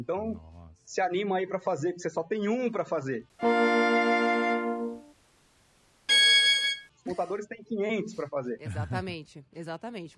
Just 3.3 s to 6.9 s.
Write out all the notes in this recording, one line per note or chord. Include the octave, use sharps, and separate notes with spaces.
A#3 D4 F4 A#4 F5
G#6 C#7